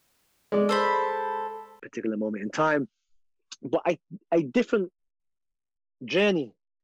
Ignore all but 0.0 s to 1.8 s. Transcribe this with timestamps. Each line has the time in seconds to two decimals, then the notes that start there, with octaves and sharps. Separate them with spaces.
0.52 G#3 D5
0.69 A4 C5 B5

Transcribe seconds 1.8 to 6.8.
particular moment in time. But I, a different journey